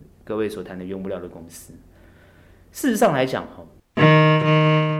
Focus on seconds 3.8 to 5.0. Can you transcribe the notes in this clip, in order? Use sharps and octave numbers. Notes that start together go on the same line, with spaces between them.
D#3
D#3